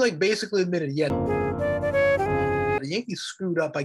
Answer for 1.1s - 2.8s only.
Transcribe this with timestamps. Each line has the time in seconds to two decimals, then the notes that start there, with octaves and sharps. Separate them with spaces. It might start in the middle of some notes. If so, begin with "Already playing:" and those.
Already playing: G1 F2 C#3 F3 A#3
1.26 G#4
1.59 D5
1.81 D5
1.92 C#5
2.18 G4
2.26 G1 F2 C#3 G#4